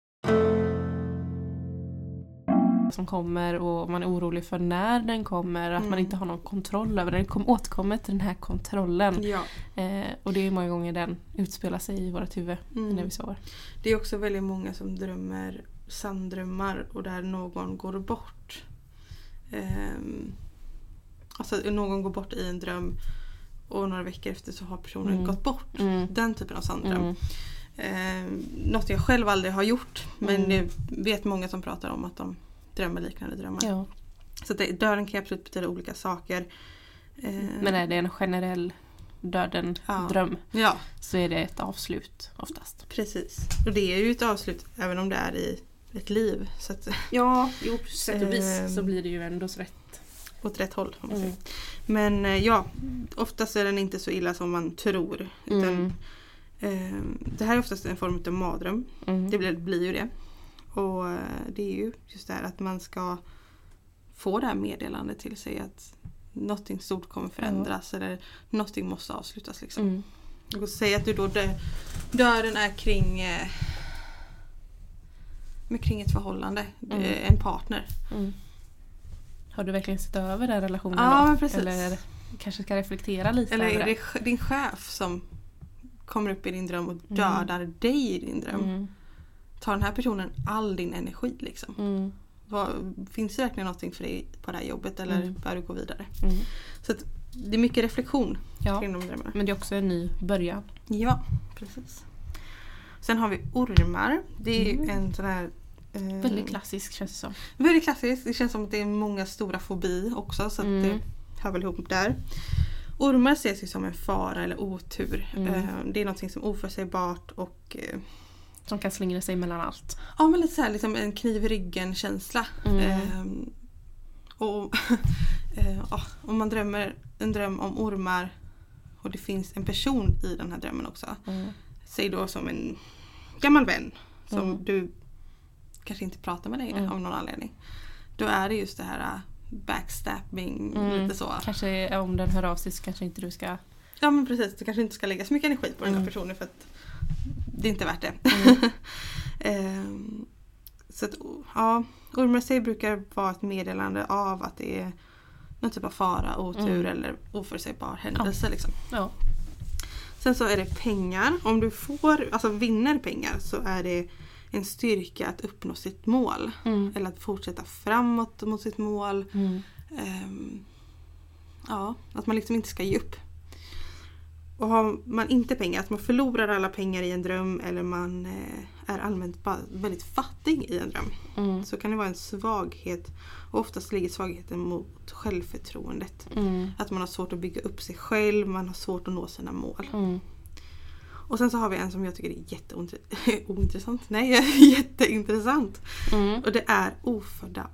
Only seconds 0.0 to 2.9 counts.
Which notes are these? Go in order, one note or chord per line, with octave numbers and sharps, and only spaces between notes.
C2 F2 A3
F#3 G3 A#3